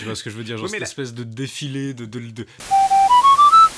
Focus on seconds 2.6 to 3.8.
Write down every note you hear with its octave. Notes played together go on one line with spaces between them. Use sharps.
G5
G5
B5
C#6
D6
E6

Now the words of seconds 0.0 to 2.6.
tu vois ce que je veux dire, genre cette espèce de défilé de, de, de,